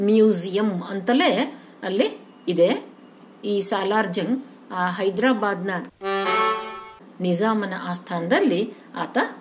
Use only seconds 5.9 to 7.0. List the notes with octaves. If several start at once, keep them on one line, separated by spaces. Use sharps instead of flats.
G3
F#3 A3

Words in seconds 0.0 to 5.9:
ಮ್ಯೂಸಿಯಂ ಅಂತಲೇ ಅಲ್ಲಿ ಇದೆ. ಈ ಸಾಲಾರ್ ಜಂಗ್ ಹೈದರಾಬಾದ್ನ